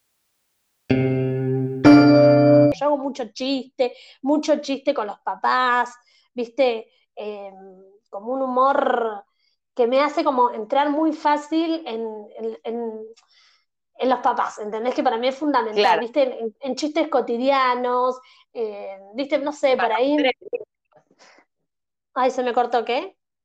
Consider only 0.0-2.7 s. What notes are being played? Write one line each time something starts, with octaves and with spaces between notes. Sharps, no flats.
C3
C3 D4 A4 D5 F5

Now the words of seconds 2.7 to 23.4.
Yo hago mucho chiste, mucho chiste con los papás, ¿viste? Eh, como un humor que me hace como entrar muy fácil en, en, en, en los papás, ¿entendés? Que para mí es fundamental, claro. ¿viste? En, chistes cotidianos, eh, ¿viste? No sé, Para por ahí el, Ay, se me cortó, ¿qué?